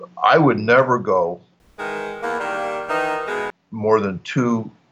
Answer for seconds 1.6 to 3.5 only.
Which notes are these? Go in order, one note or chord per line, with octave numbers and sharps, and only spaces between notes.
D#3 E3 G#3
E2 A#3
D#3 G3 A#3
D#3 E3 D#4
B2 G#3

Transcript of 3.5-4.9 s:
more than two